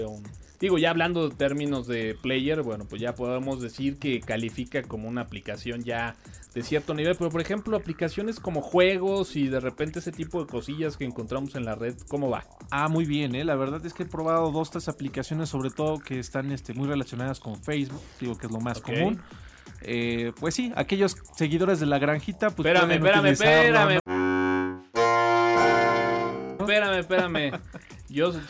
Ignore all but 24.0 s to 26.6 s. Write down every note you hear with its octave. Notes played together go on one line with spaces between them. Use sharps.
F#2
A#2 F4 A#4
C2 F#5 G5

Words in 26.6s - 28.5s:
espérame, espérame. Yo